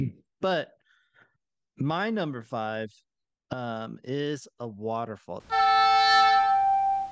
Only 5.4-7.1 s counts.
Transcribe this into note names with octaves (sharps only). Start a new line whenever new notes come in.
A4 G5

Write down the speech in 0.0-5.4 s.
but my number five um, is a waterfall.